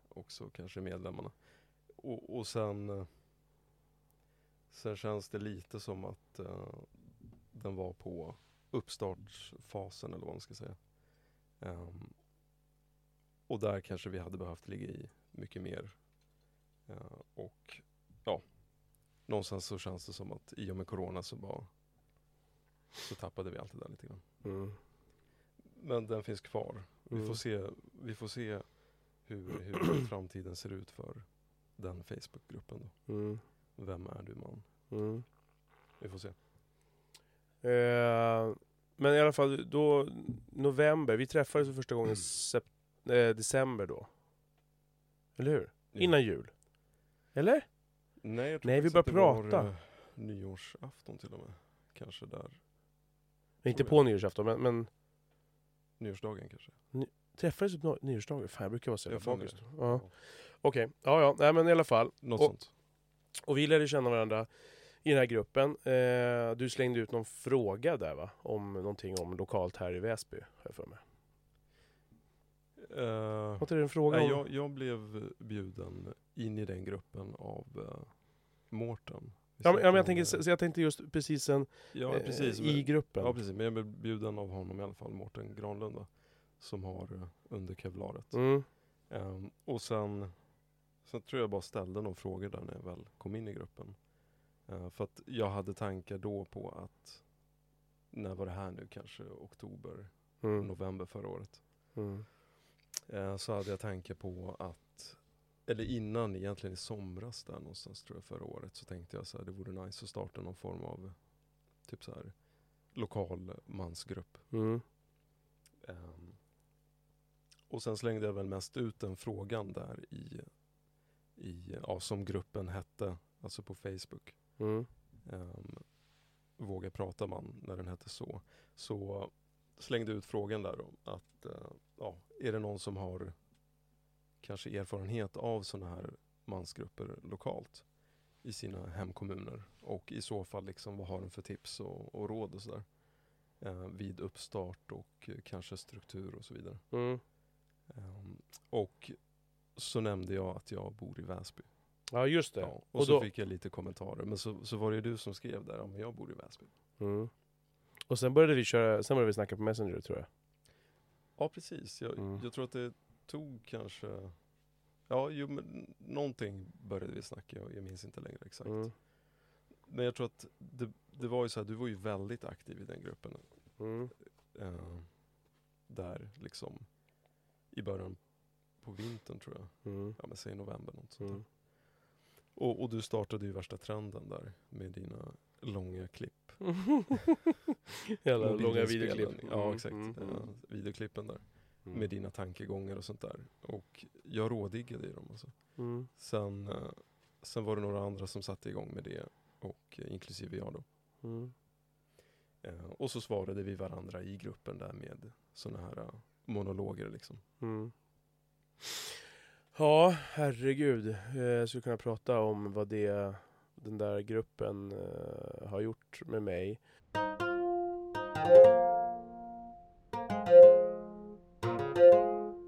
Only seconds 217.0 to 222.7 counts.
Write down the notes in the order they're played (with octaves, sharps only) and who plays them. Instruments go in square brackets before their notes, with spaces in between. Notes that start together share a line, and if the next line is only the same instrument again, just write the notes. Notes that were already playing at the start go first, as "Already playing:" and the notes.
[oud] D#4
F4
D#4
D#3
F3
G#3
A#3
A#3
G#3
F3
G#3
A#2
C#3
F3
G#3